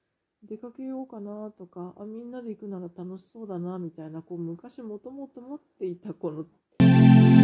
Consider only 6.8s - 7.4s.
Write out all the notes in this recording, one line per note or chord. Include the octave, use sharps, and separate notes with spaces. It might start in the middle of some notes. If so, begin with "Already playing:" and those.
Already playing: C3 F3 A3 C4 G5 A5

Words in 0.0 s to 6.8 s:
出かけようかなとかあみんなで行くなら楽しそうだなみたいなこう昔もともと持っていたこの